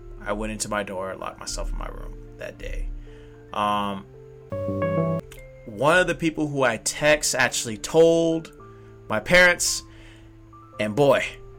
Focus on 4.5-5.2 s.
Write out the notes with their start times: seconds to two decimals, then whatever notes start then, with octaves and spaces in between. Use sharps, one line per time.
4.52 G2 C#5
4.68 G2
4.82 E3 C#5
4.97 E3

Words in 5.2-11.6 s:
one of the people who I text actually told my parents, and boy,